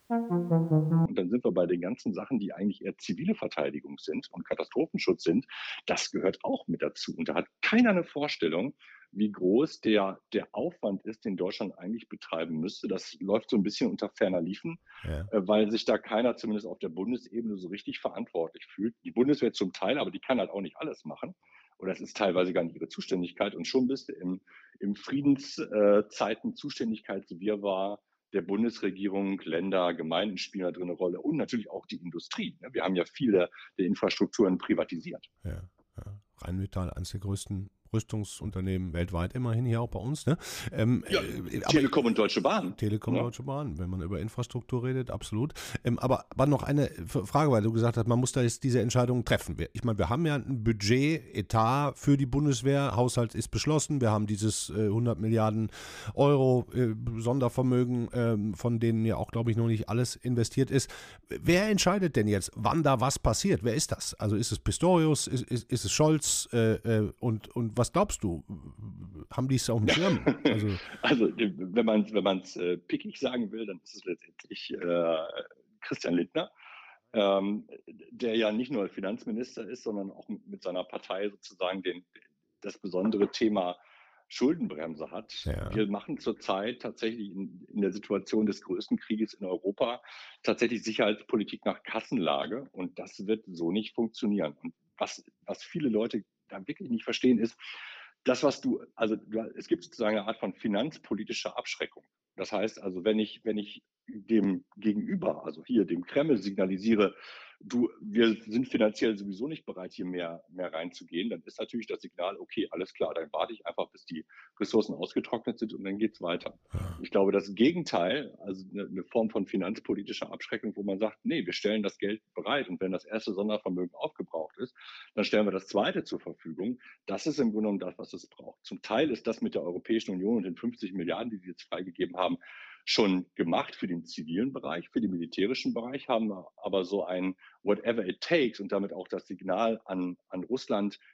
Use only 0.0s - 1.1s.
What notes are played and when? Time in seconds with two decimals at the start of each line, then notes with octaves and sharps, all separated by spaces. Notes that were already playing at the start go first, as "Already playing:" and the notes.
0.10 A#3
0.30 F3
0.50 E3
0.70 D#3
0.90 E3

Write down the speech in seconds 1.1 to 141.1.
Und dann sind wir bei den ganzen Sachen, die eigentlich eher zivile Verteidigung sind und Katastrophenschutz sind. Das gehört auch mit dazu. Und da hat keiner eine Vorstellung, wie groß der, der Aufwand ist, den Deutschland eigentlich betreiben müsste. Das läuft so ein bisschen unter ferner Liefen, ja. äh, weil sich da keiner zumindest auf der Bundesebene so richtig verantwortlich fühlt. Die Bundeswehr zum Teil, aber die kann halt auch nicht alles machen oder es ist teilweise gar nicht ihre Zuständigkeit und schon bist du im, im Friedenszeiten Zuständigkeitswirrwarr der Bundesregierung, Länder, Gemeinden spielen da drin eine Rolle und natürlich auch die Industrie. Ne? Wir haben ja viele der Infrastrukturen privatisiert. Ja, ja. Rheinmetall, eines der größten Rüstungsunternehmen weltweit immerhin, hier auch bei uns. Ne? Ähm, ja, äh, Telekom und Deutsche Bahn. Telekom und ja. Deutsche Bahn, wenn man über Infrastruktur redet, absolut. Ähm, aber, aber noch eine Frage, weil du gesagt hast, man muss da jetzt diese Entscheidungen treffen. Ich meine, wir haben ja ein Budget, Etat für die Bundeswehr, Haushalt ist beschlossen, wir haben dieses äh, 100 Milliarden Euro äh, Sondervermögen, äh, von denen ja auch, glaube ich, noch nicht alles investiert ist. Wer entscheidet denn jetzt, wann da was passiert? Wer ist das? Also ist es Pistorius, ist, ist, ist es Scholz äh, äh und, und was glaubst du? Haben die es auf dem Schirm? Also, also wenn man wenn es äh, pickig sagen will, dann ist es letztendlich äh, Christian Lindner, ähm, der ja nicht nur Finanzminister ist, sondern auch mit seiner Partei sozusagen den, das besondere Thema Schuldenbremse hat. Ja. Wir machen zurzeit tatsächlich in, in, der Situation des größten Krieges in Europa tatsächlich Sicherheitspolitik nach Kassenlage und das wird so nicht funktionieren. Und was, was viele Leute da wirklich nicht verstehen, ist, das, was du, also es gibt sozusagen eine Art von finanzpolitischer Abschreckung. Das heißt also, wenn ich, wenn ich dem Gegenüber, also hier dem Kreml signalisiere, du, wir sind finanziell sowieso nicht bereit, hier mehr, mehr reinzugehen, dann ist natürlich das Signal, okay, alles klar, dann warte ich einfach, bis die Ressourcen ausgetrocknet sind und dann geht's weiter. Ich glaube, das Gegenteil, also eine, eine Form von finanzpolitischer Abschreckung, wo man sagt, nee, wir stellen das Geld bereit und wenn das erste Sondervermögen aufgebraucht ist, dann stellen wir das zweite zur Verfügung. Das ist im Grunde genommen das, was es braucht. Zum Teil ist das mit der Europäischen Union und den 50 Milliarden, die sie jetzt freigegeben haben, schon gemacht für den zivilen Bereich, für den militärischen Bereich haben wir aber so ein whatever it takes und damit auch das Signal an, an Russland,